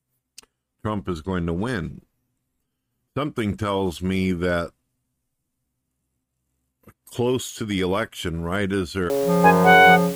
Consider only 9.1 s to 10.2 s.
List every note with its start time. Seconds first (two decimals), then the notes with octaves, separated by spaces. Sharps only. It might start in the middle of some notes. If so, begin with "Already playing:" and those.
Already playing: C#3
9.23 F3
9.43 F#2 G#5
9.64 C#3 F#5
9.84 F3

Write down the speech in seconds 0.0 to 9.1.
Trump is going to win. Something tells me that close to the election, right as they're